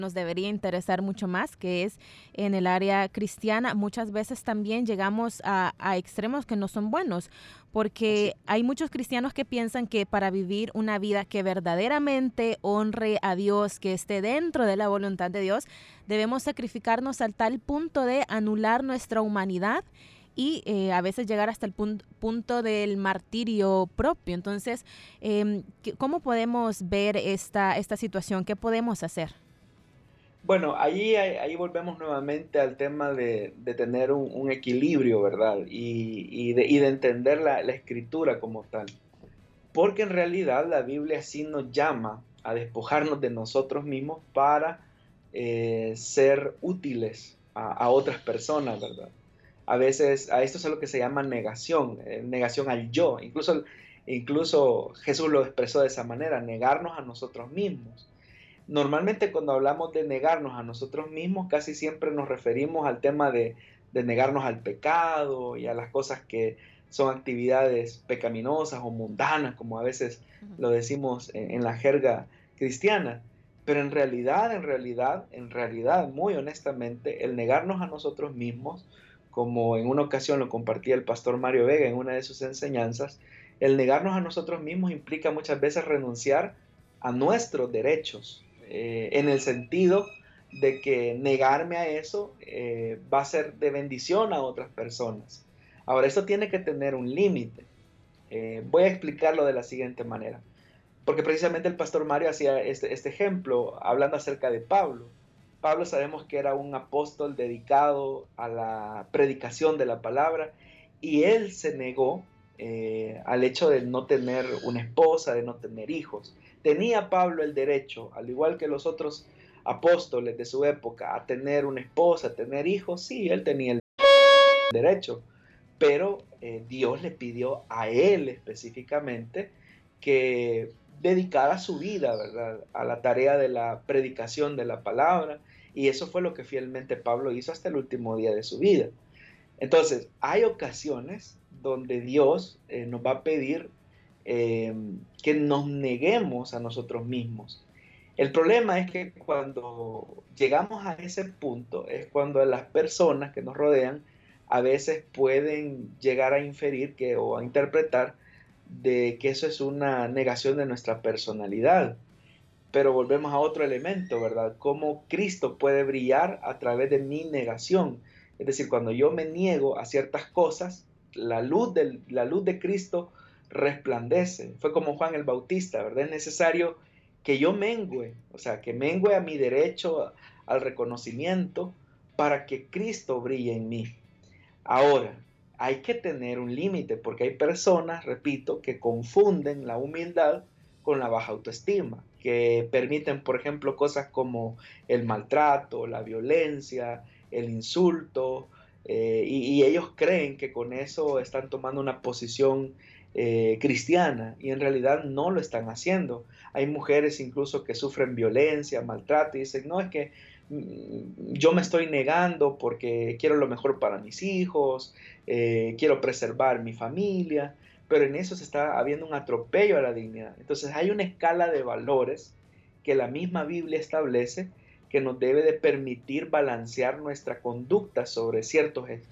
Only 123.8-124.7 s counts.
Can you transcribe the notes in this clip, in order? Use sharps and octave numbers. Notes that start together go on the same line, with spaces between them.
C#5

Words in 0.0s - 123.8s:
nos debería interesar mucho más, que es en el área cristiana, muchas veces también llegamos a, extremos que no son buenos, porque hay muchos cristianos que piensan que para vivir una vida que verdaderamente honre a Dios, que esté dentro de la voluntad de Dios, debemos sacrificarnos al tal punto de anular nuestra humanidad y eh, a veces llegar hasta el punto del martirio propio. Entonces, em, ¿cómo podemos ver esta, esta situación? ¿Qué podemos hacer? Bueno, ahí, ahí volvemos nuevamente al tema de, tener un, equilibrio, ¿verdad? Y, de, entender la, escritura como tal. Porque en realidad la Biblia sí nos llama a despojarnos de nosotros mismos para eh, ser útiles a otras personas, ¿verdad? A veces a esto es lo que se llama negación, eh, negación al yo. Incluso, incluso Jesús lo expresó de esa manera, negarnos a nosotros mismos. Normalmente cuando hablamos de negarnos a nosotros mismos, casi siempre nos referimos al tema de, negarnos al pecado y a las cosas que son actividades pecaminosas o mundanas, como a veces lo decimos en, en la jerga cristiana. Pero en realidad, en realidad, en realidad, muy honestamente, el negarnos a nosotros mismos como en una ocasión lo compartía el pastor Mario Vega en una de sus enseñanzas, el negarnos a nosotros mismos implica muchas veces renunciar a nuestros derechos, eh, en el sentido de que negarme a eso eh, va a ser de bendición a otras personas. Ahora, esto tiene que tener un límite. Eh, voy a explicarlo de la siguiente manera, porque precisamente el pastor Mario hacía este, este ejemplo hablando acerca de Pablo. Pablo sabemos que era un apóstol dedicado a la predicación de la palabra y él se negó eh, al hecho de no tener una esposa, de no tener hijos. Tenía Pablo el derecho, al igual que los otros apóstoles de su época, a tener una esposa, a tener hijos, sí, él tenía el